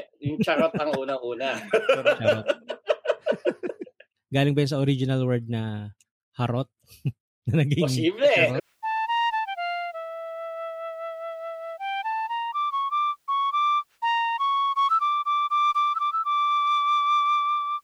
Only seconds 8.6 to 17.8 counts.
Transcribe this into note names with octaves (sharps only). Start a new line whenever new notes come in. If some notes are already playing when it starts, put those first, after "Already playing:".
A5
A#5
A5
G5
F5
E5
G5
A5
A#5
D6
C#6
D6
C#6
D6
A#5
C#6
C#6
E6
D6
D6
D6
D6
E6
D6
E6
D6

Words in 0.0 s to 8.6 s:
yung Charot ang unang-una. Charot. Galing ba yun sa original word na harot? na naging Posible, charot?